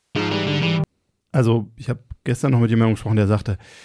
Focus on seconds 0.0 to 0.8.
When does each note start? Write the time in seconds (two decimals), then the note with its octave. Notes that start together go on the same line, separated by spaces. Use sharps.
0.16 G#2 F3
0.31 E3 G3
0.47 G#2 D3
0.62 E3 G3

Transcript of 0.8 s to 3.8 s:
also, ich habe gestern noch mit jemandem gesprochen, der sagte,